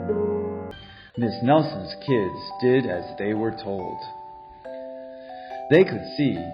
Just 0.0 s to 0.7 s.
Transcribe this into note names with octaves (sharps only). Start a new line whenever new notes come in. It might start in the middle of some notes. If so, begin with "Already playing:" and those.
Already playing: F#2 F3 A#3
G#3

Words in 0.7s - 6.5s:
Miss Nelson's kids did as they were told. They could see